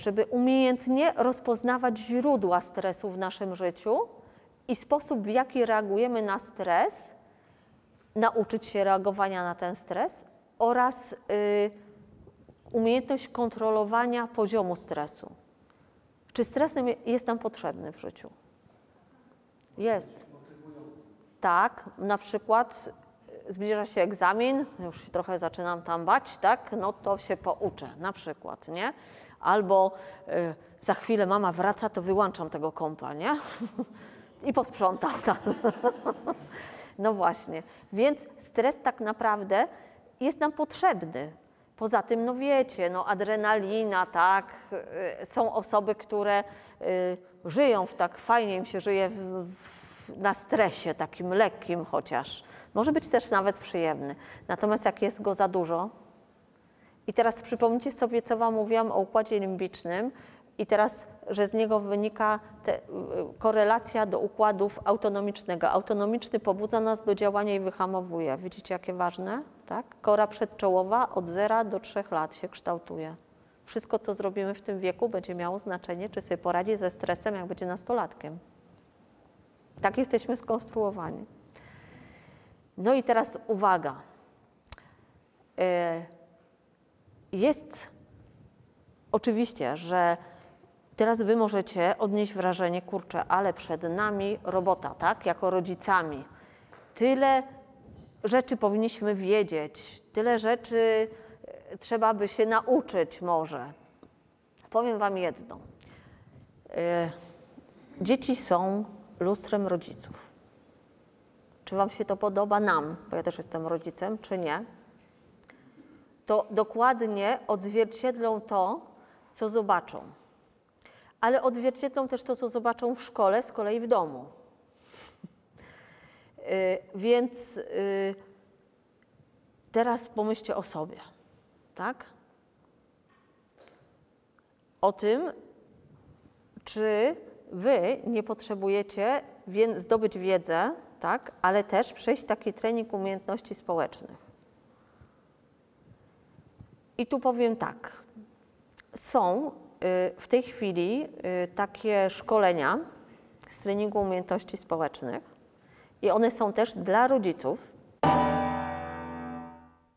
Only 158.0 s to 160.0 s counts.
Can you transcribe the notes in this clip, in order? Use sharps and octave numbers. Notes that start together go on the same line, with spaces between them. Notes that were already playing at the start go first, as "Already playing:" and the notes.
E2 D3 D4 D#4 G5 B5